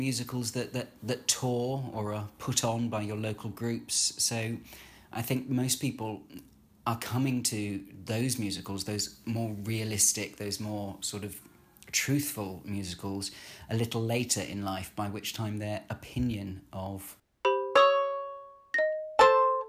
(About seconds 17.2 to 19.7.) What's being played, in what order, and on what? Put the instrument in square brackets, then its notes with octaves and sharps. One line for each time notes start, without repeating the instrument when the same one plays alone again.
[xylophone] G4 C5 B5
[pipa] C#5 [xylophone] C#6 D#6 E6
[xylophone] D#5 A#6
[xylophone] A4 C6 E6 [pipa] C5 A5